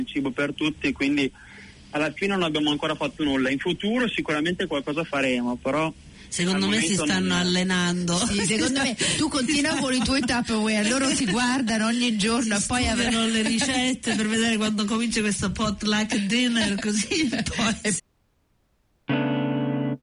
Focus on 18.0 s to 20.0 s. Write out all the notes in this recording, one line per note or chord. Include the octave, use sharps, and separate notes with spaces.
C#3 A3 B3 D4